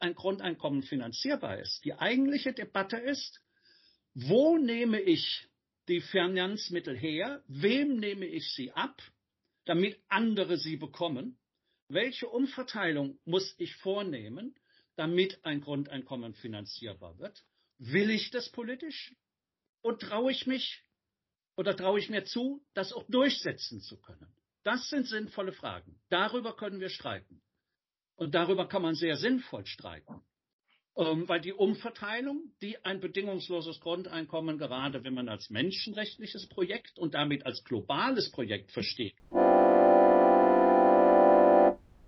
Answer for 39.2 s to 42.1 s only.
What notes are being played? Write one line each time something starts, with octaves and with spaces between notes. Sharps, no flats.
G3 B3 C4 D4 E4 F4